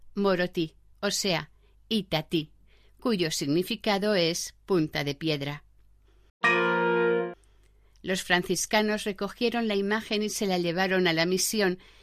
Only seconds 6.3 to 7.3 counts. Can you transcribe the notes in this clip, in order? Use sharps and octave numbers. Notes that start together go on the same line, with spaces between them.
F3 A#3 F4 A#4 B4 D6 A#6 D#7